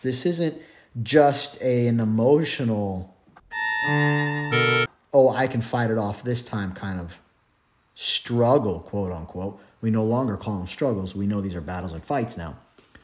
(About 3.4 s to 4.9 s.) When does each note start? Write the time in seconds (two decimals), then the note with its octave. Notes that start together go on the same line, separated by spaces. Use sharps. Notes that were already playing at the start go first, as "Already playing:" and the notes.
3.53 A5 A#5
3.84 D3
4.51 B2 A4 A#4